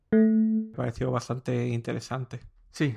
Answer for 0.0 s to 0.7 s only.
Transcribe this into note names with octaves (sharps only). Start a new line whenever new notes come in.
A3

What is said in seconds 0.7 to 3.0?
pareció bastante interesante. Sí,